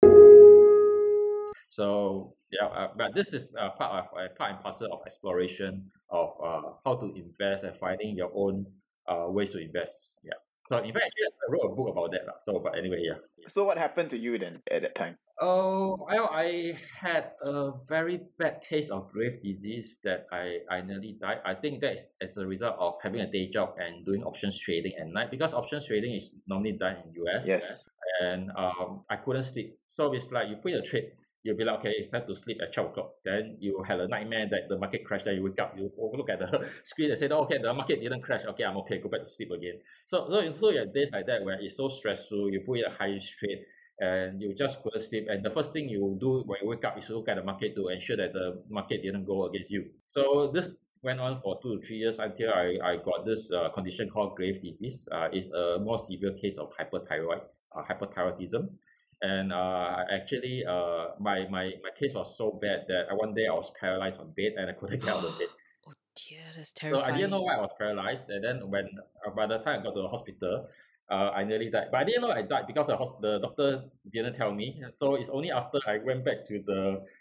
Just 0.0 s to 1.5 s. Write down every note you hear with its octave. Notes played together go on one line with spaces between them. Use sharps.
G#4